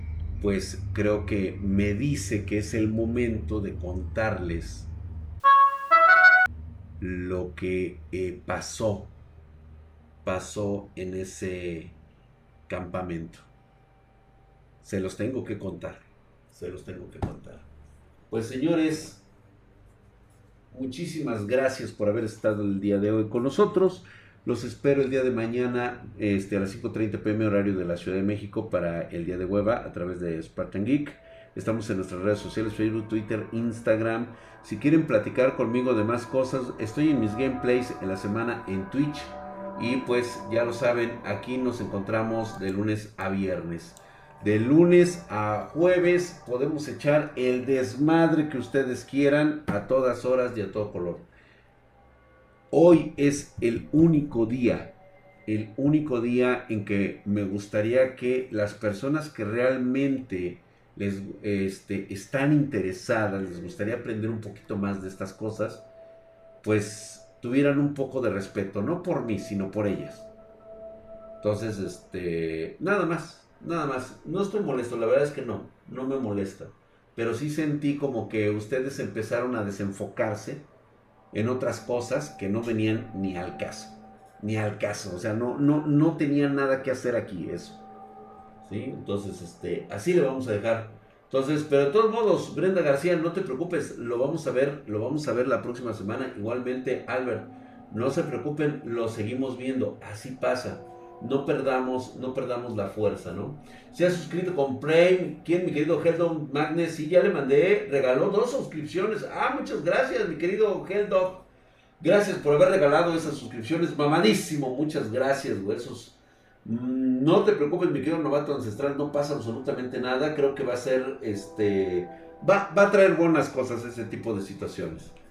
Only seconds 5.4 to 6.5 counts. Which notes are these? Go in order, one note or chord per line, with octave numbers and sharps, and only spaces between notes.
C#5
E5
F#5
F#5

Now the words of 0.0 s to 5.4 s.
pues creo que me dice que es el momento de contarles